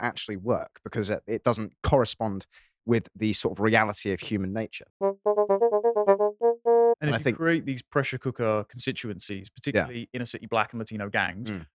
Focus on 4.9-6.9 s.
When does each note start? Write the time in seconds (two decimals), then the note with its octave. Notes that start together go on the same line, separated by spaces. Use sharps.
5.01 G3
5.26 G#3
5.37 G#3
5.49 G3
5.61 A#3
5.72 G#3
5.84 A#3
5.96 G#3
6.07 G3
6.19 G#3
6.42 A#3
6.66 A#3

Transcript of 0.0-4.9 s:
actually work because it, it doesn't correspond with the sort of reality of human nature.